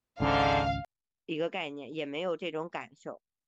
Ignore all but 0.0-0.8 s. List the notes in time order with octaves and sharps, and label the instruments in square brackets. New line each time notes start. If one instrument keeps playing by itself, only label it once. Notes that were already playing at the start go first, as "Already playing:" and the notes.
[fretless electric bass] G#1 C#2 C#4 [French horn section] G#2 D3 [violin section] F5